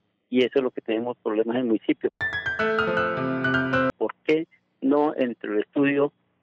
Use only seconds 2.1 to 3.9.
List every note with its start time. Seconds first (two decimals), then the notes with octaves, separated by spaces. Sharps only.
2.21 A6
2.33 G#6
2.46 G6
2.59 A3 E6 F#6
2.79 D#6 F6
2.87 F3
2.97 E6 F#6
3.17 C3
3.44 C3 F#6
3.54 F6 G6
3.73 C4 E6 F#6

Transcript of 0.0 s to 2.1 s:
y eso es lo que tenemos problemas en el municipio.